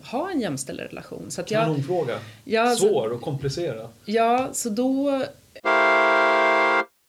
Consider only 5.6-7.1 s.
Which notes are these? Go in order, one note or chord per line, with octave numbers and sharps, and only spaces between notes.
A3 E4 G4 A#4 C5 F5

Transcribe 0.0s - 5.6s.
ha en jämställd relation. Så att jag, Kanonfråga. Ja, alltså- Svår och komplicerad. Ja, så då eh,